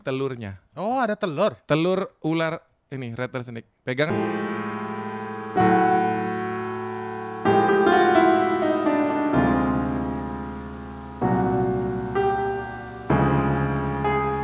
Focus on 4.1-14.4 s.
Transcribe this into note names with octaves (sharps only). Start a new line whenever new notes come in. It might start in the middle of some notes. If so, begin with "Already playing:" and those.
Already playing: A2 F3 G#3 G4
A2 F#3 F#4
A2 F3 G#3 G4
G4
F4
F#4
E4
D#4
D4
D4
D2 C3 F3 G#3 F4
C2 A#2 F#3 F#4
G4
D2 C#3 F3 G#3
G#4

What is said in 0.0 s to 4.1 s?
telurnya. Oh, ada telur. Telur ular ini rattlesnake. Pegang